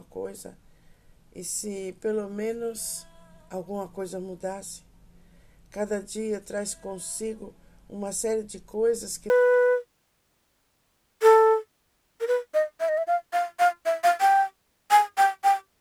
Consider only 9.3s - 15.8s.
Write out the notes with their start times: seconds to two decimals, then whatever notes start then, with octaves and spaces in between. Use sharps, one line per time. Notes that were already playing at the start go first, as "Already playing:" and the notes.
Already playing: B4
11.22 A4
12.21 A#4
12.28 B4
12.54 D#5
12.80 E5
12.89 D#5
12.98 E5
13.07 F5
13.33 F5
13.59 F5
13.86 E5
14.04 F5
14.21 G5
14.91 G#5
15.18 G5
15.44 G5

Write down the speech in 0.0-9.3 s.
coisa e se pelo menos alguma coisa mudasse? Cada dia traz consigo uma série de coisas que